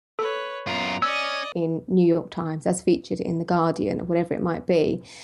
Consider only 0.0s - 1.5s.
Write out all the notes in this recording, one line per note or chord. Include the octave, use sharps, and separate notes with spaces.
A4 B4 C#5
F#2 B3 F4 A#5
C#4 D5 D#5 E6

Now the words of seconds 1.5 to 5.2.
in New York Times, as featured in The Guardian, or whatever it might be,